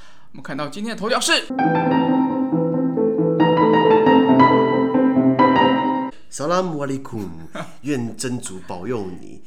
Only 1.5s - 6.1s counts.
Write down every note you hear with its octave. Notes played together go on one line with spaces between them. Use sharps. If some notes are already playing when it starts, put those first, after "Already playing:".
Already playing: C4
G5
E3
A5
C4
A#5
C4
C4
E3
C4
A3
E3
E3 A#5
B5
A3
A#5
A3
A5
C4 A#5
C3
B5
A3
C4
C4
C3
C4 B5
A#5
C4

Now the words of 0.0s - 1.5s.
我们看到今天的头条是